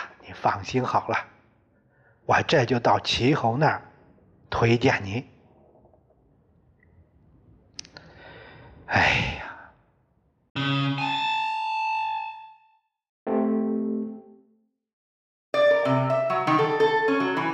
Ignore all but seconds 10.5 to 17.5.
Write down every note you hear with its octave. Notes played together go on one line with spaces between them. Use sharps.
C#3
G#5 A5
A3 C4 G4
D5
A#4
C3
E5
F#3
D#3
A4
A4
C#4
F#3
E3